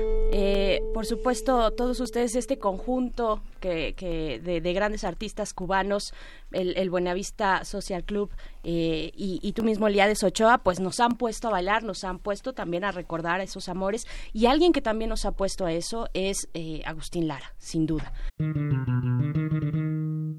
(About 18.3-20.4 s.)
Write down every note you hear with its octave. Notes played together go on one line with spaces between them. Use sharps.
D#3
D3
C3
B2
B2
D3
D#3
D#3
D3
D#3